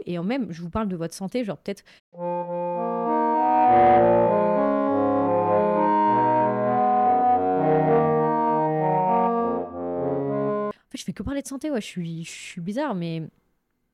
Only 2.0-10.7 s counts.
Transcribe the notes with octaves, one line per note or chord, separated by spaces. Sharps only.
F3
F3
A#3
D#4
B3
A#2
F3
G#3
C#4
G#2
F3
G#3
D#4
B2
G#3
B3
F#2
F#2
D#3
A#3
D#4
D#3
F#3
A#3
F2
F2
C#3
G#3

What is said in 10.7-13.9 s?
En fait, je fais que parler de santé, ouais, je suis bizarre, mais...